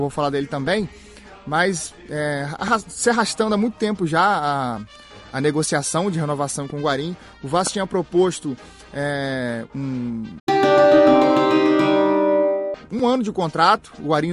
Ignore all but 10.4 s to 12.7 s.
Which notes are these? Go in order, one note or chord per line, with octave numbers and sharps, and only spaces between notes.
G4
D4
G4
D#4
C4
C5
G4
D#4
D4
G3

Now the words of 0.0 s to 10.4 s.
eu vou falar dele também, mas é, se arrastando há muito tempo já a, a negociação de renovação com o Guarim. O Vasco tinha proposto é, um,